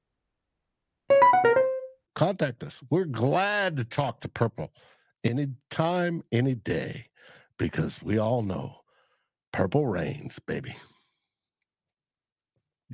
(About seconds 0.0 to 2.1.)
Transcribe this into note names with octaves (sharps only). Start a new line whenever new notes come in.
C#5
B5
F#5
A#4
C5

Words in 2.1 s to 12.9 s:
Contact us. We're glad to talk to Purple any time, any day, because we all know Purple rains, baby.